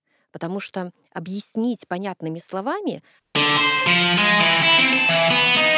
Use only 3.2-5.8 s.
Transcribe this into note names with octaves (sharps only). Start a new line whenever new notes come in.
D3
C5
F3
G#3
E3
E4
C4
A5
E3
B3
D#4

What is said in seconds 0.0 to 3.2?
потому что объяснить понятными словами